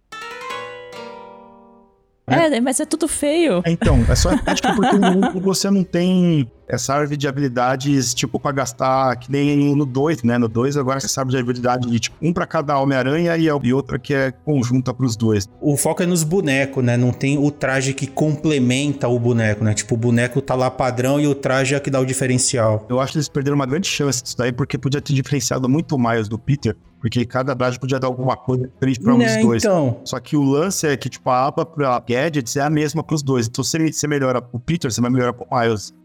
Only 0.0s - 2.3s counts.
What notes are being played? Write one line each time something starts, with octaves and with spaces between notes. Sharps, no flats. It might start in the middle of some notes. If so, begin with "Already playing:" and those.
A4
A#4
B4
C5
A#2 B4 C#5
G3 A#3